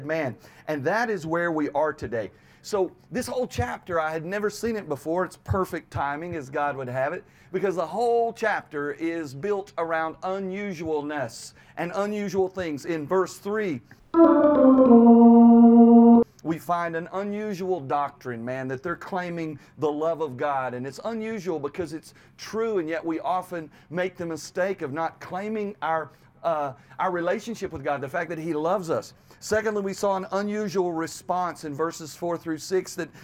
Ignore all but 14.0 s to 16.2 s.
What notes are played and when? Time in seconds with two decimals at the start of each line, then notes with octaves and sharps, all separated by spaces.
14.14 E4
14.24 D4
14.44 D4
14.55 C4
14.78 C4
14.86 A#3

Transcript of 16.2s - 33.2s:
we find an unusual doctrine, man, that they're claiming the love of God. And it's unusual because it's true, and yet we often make the mistake of not claiming our uh, our relationship with God, the fact that He loves us. Secondly, we saw an unusual response in verses 4 through 6 that